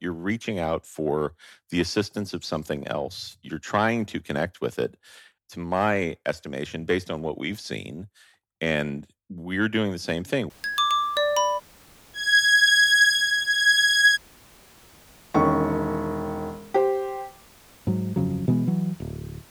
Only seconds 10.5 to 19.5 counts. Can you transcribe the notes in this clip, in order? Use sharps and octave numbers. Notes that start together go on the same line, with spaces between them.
G#6
D6
D6
D5
B5
G#6
G#6
E1 D#3 C#4 C#6
G4 C5
G#2 F#3
G1 F2 C#3 F#3
B2 E3 G#3 B3
E3 F#3
D1